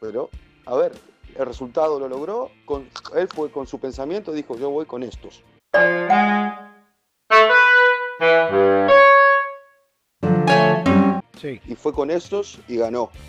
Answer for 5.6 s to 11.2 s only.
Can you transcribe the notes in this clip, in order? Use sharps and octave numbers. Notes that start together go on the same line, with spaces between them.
F3 D5 G#5
G#3 F#5
A3
B4
E3
G2
C#5
D3 F3 F#3
A3 C#5 G#5
F#3 G3 C4 C#4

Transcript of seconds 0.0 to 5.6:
Pero, a ver, el resultado lo logró, con, él fue con su pensamiento, dijo yo voy con estos.